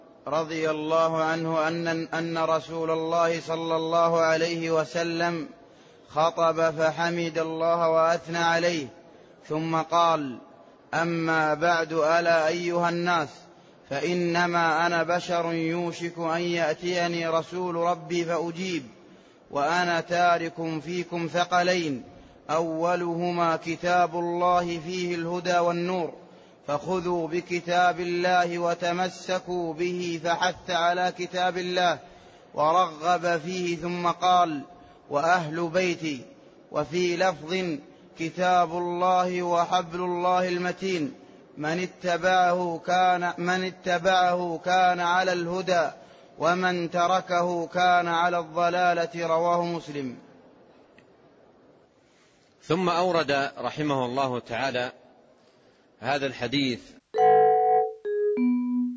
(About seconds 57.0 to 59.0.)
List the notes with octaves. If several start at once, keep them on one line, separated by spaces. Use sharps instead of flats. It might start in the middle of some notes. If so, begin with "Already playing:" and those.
A4 B4 F#5
G#4
B3